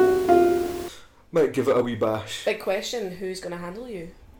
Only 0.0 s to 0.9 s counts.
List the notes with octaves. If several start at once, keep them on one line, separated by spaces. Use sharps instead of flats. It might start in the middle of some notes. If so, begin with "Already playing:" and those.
Already playing: F#4
F4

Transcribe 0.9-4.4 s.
might give it a wee bash. Big question: Who's going to handle you?